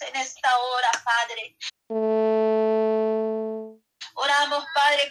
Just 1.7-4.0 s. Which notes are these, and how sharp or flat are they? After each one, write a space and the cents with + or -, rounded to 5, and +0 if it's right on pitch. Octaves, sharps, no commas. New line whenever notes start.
A3 -5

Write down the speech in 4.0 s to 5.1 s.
Oramos, Padre,